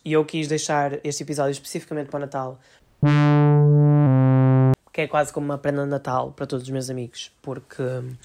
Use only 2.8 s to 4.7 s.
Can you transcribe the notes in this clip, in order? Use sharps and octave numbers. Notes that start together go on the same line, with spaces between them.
D3
C3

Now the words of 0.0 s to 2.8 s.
E eu quis deixar este episódio especificamente para o Natal,